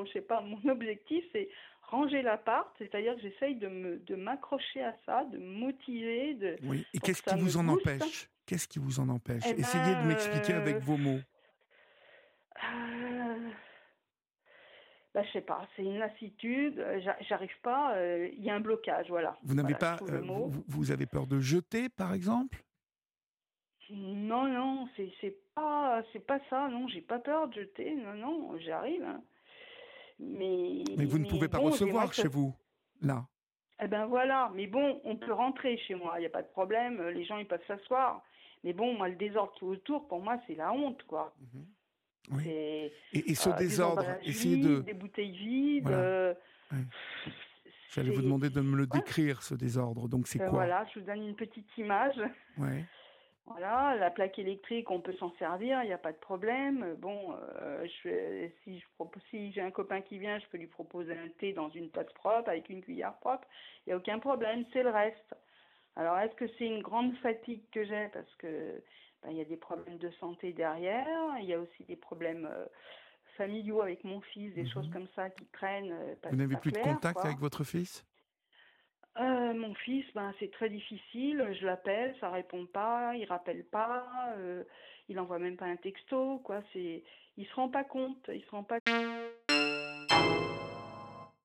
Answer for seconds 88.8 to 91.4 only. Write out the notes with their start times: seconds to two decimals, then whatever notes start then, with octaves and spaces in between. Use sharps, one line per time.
88.86 A#3
89.49 D3 F6 E7
90.09 G#1 A#2 C#3 E3 C6 E7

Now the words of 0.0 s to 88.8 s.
je sais pas, mon objectif, c'est ranger l'appart, c'est-à-dire que j'essaye de, me, de m'accrocher à ça, de me motiver. De, oui, et qu'est-ce qui vous en empêche? Qu'est-ce qui vous en empêche? Eh Essayez de m'expliquer avec euh, vos mots. Euh, bah, je sais pas, c'est une lassitude, j'arrive pas, il y a un blocage, voilà. Vous n'avez pas, vous, vous, avez peur de jeter, par exemple? Non, non, c'est, c'est pas, c'est pas ça. Non, j'ai pas peur de jeter. Non, non, j'arrive. Hein. Mais, mais vous ne pouvez pas recevoir chez vous, là. Eh ben voilà. Mais bon, on peut rentrer chez moi. Il n'y a pas de problème. Les gens, ils peuvent s'asseoir. Mais bon, moi, le désordre tout autour, pour moi, c'est la honte, quoi. Mhm. Oui. Et, et, ce euh, désordre, essayez de. Des bouteilles vides. Euh, J'allais vous demander de me le décrire, ce désordre. Donc, c'est ben quoi Voilà, je vous donne une petite image. Ouais. Voilà, la plaque électrique, on peut s'en servir, il n'y a pas de problème. Bon, euh, je, si, je propose, si j'ai un copain qui vient, je peux lui proposer un thé dans une tasse propre, avec une cuillère propre, il n'y a aucun problème, c'est le reste. Alors, est-ce que c'est une grande fatigue que j'ai? Parce que ben, il y a des problèmes de santé derrière, il y a aussi des problèmes euh, familiaux avec mon fils, des mhm. choses comme ça qui traînent. Euh, Vous n'avez plus de contact avec votre fils? Euh, mon fils, ben, c'est très difficile. Je l'appelle, ça répond pas, il rappelle pas, euh, il envoie même pas un texto, quoi. C'est, il se rend pas compte, il se rend pas